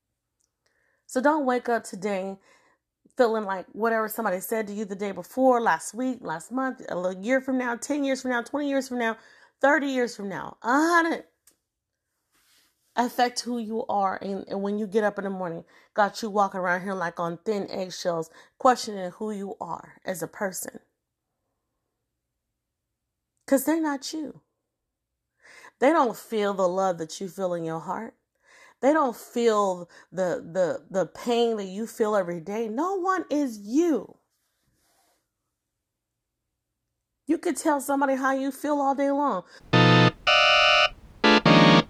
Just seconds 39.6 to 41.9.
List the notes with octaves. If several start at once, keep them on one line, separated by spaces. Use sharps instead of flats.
B2 F3 D#4 A4
D5 D#5 F5 F#5 E6
A3 D4 F4 G#4 B4
D#3 F3 G#3 A#3 C#4 D4